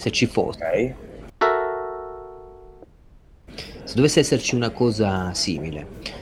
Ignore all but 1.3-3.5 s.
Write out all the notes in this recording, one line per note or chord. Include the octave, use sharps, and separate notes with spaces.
F#4 A4 A#4 E5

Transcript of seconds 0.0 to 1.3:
Se ci fosse. Okay.